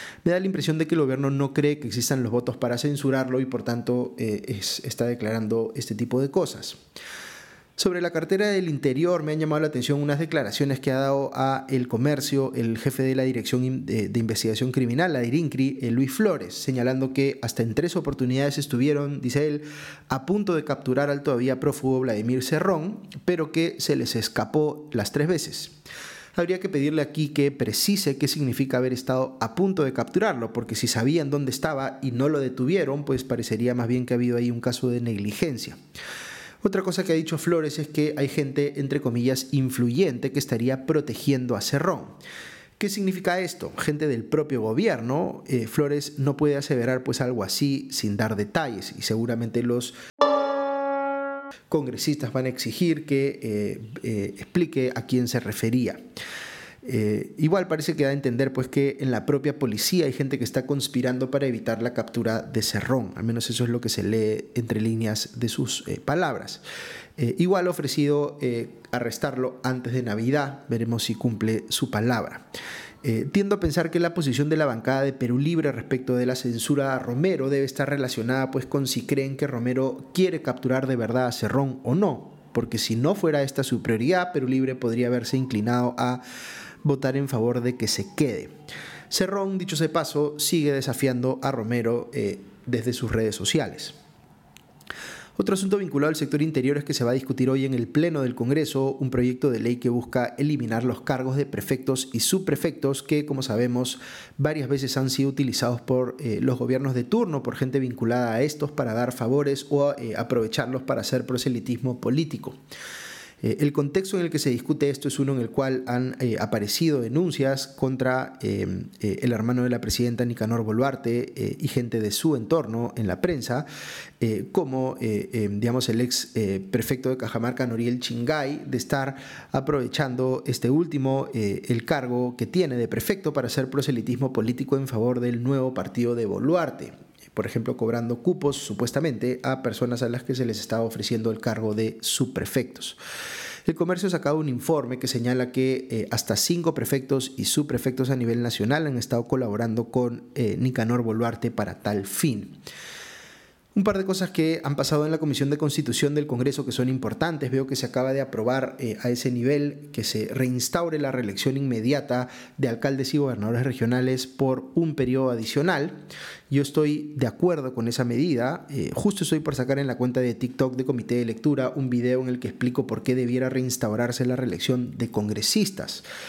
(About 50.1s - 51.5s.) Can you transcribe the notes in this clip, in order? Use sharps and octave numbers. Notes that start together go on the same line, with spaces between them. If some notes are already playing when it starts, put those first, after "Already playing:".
C#4 D5